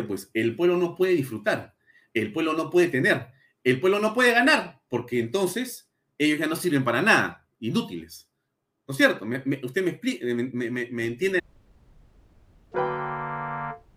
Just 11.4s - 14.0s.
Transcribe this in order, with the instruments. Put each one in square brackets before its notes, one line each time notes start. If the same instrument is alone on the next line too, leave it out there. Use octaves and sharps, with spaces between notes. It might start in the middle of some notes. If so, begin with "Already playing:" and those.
[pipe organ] D3 A#3 [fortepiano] F#3 B4 G5